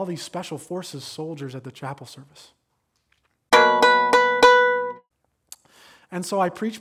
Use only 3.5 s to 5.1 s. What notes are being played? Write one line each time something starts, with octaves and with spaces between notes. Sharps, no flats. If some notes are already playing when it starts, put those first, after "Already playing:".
B2 F#3 A#3 B4
B4
B4
B4